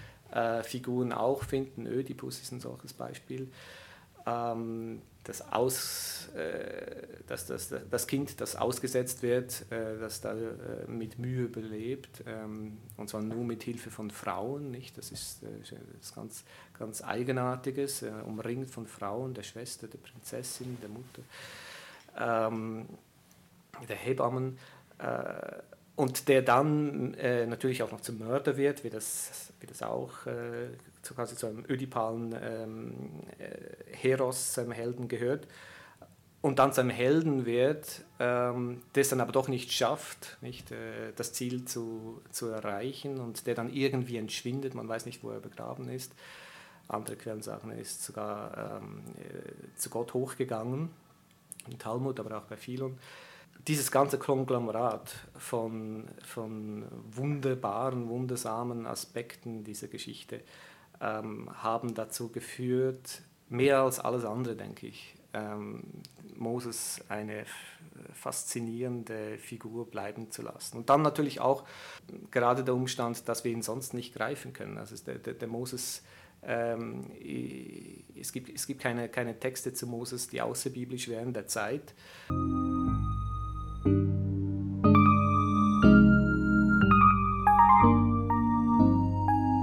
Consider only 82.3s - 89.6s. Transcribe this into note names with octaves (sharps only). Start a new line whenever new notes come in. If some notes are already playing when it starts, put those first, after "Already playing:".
Already playing: F2 C3 F3 C4 D#4 D#6
A#1 G#2 D#3
G2 D#3 G3 D4
G2 D3 G#3 D4 D#6
D6
D#6
C2 C3 F3 G#3 D#4 F6
A#1 G#2 G3 F6
D#6
D6
D#6
G#5
A#5
C6
G1 G2 D#3 A#3 D4 D6
A#5
G1 G2 F3 C4 D#4
G#5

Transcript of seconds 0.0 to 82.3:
äh, Figuren auch finden. Ödipus ist ein solches Beispiel ähm, das, Aus, äh, das, das, das Kind, das ausgesetzt wird, äh, das da äh, mit Mühe überlebt, ähm, und zwar nur mit Hilfe von Frauen, nicht? das ist äh, das ganz, ganz Eigenartiges, äh, umringt von Frauen, der Schwester, der Prinzessin, der Mutter, ähm, der Hebammen. Und der dann äh, natürlich auch noch zum Mörder wird, wie das, wie das auch äh, zu, quasi zu einem ödipalen ähm, äh, Heros, seinem Helden gehört. Und dann zu einem Helden wird, ähm, der es dann aber doch nicht schafft, nicht, äh, das Ziel zu, zu erreichen und der dann irgendwie entschwindet, man weiß nicht, wo er begraben ist. Andere Quellen sagen, er ist sogar ähm, äh, zu Gott hochgegangen, im Talmud, aber auch bei Philon dieses ganze Konglomerat von, von wunderbaren, wundersamen Aspekten dieser Geschichte ähm, haben dazu geführt, mehr als alles andere, denke ich, ähm, Moses eine faszinierende Figur bleiben zu lassen. Und dann natürlich auch gerade der Umstand, dass wir ihn sonst nicht greifen können. Also der, der, der Moses, ähm, es gibt, es gibt keine, keine Texte zu Moses, die außerbiblisch wären der Zeit